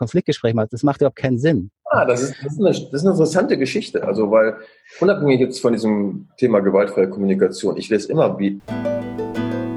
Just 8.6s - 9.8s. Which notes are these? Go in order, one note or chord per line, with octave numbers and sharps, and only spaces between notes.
A2 G3 B3 E4 E5
D5
B4
A4
A2 F#3 B3 E4 B4
C5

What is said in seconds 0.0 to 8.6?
Konfliktgespräch machst. Das macht überhaupt keinen Sinn. Ah, das ist, das ist, eine, das ist eine interessante Geschichte. Also, weil unabhängig jetzt von diesem Thema gewaltfreie Kommunikation, ich lese immer, wie,